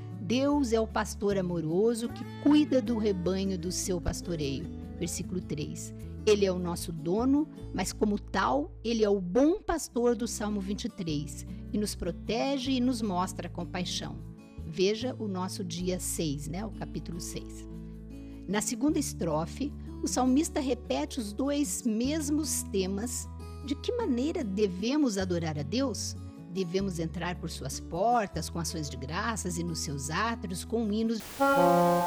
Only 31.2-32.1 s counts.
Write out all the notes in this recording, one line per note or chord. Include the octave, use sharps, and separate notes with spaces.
C#4
F3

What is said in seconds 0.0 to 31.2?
Deus é o pastor amoroso que cuida do rebanho do seu pastoreio. Versículo 3. Ele é o nosso dono, mas como tal, ele é o bom pastor do Salmo 23 e nos protege e nos mostra compaixão. Veja o nosso dia 6, né, o capítulo 6. Na segunda estrofe, o salmista repete os dois mesmos temas. De que maneira devemos adorar a Deus? Devemos entrar por suas portas com ações de graças e nos seus átrios com hinos